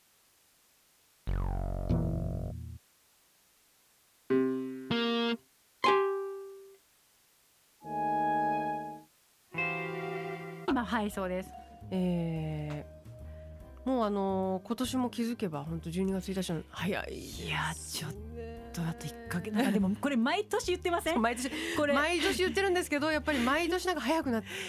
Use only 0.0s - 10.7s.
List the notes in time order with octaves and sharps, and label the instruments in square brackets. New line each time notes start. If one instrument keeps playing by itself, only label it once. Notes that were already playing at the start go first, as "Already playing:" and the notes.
[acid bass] F#1
[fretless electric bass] E2 A#2 E3
[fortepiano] C3
[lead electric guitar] A#3
[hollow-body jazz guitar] G4 G#5 C6
[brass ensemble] D#2 A3 D#4 G#5
[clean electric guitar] E3 C5 [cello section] F#4 G4 F5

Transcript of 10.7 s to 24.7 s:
今はいそうです。えー もうあのー今年も気づけば本当12月1日の早いですね。いやちょっとあと一ヶ月なんかでもこれ毎年言ってません？毎年これ毎年言ってるんですけどやっぱり毎年なんか早くなって